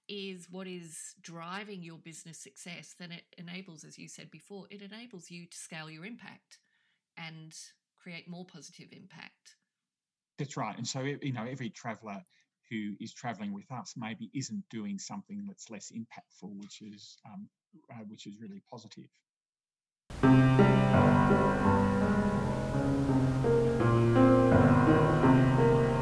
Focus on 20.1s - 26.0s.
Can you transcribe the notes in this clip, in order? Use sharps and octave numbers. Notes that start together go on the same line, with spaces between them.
C3
G3
G1
G3
G2
G#3
F1
C#3
C3
A#3
A#2
C4
G1
D#3
C3
A#3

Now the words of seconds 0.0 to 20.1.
is what is driving your business success, then it enables, as you said before, it enables you to scale your impact and create more positive impact. That's right. And so, you know, every traveller who is travelling with us maybe isn't doing something that's less impactful, which is um, uh, which is really positive.